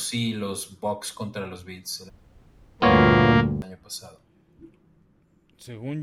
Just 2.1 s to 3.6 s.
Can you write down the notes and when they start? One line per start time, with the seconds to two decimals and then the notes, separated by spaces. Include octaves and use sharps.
2.82 D2 G2 A#2 A#3 B3 F4 C#5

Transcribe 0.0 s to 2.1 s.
sí, los Bucks contra los Beats el